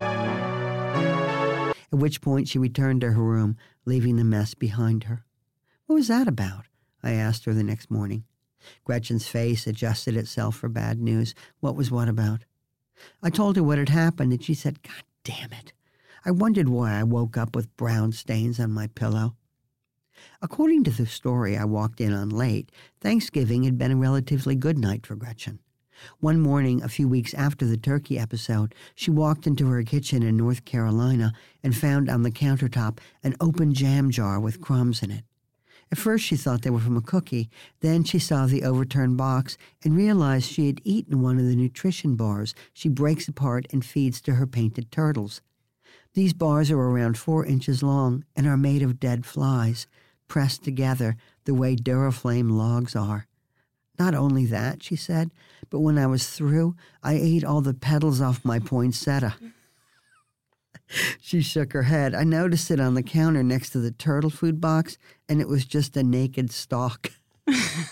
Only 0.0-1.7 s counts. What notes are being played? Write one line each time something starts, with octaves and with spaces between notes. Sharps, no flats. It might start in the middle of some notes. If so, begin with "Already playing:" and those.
Already playing: A2 F#3 D5 G#5
B2 F#3
C#3 E3 C#5
A4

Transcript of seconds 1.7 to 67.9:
at which point she returned to her room, leaving the mess behind her. What was that about? I asked her the next morning. Gretchen's face adjusted itself for bad news. What was what about? I told her what had happened, and she said, God damn it. I wondered why I woke up with brown stains on my pillow. According to the story I walked in on late, Thanksgiving had been a relatively good night for Gretchen. One morning, a few weeks after the turkey episode, she walked into her kitchen in North Carolina and found on the countertop an open jam jar with crumbs in it. At first, she thought they were from a cookie. Then she saw the overturned box and realized she had eaten one of the nutrition bars she breaks apart and feeds to her painted turtles. These bars are around four inches long and are made of dead flies, pressed together the way Duraflame logs are. Not only that, she said, but when I was through, I ate all the petals off my poinsettia. she shook her head. I noticed it on the counter next to the turtle food box, and it was just a naked stalk.